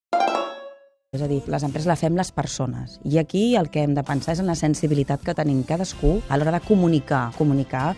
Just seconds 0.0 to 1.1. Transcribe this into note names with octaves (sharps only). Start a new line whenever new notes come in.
F5
G5
E5
C#5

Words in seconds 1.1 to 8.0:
És a dir, les empreses la fem les persones. I aquí el que hem de pensar és en la sensibilitat que tenim cadascú a l'hora de comunicar. Comunicar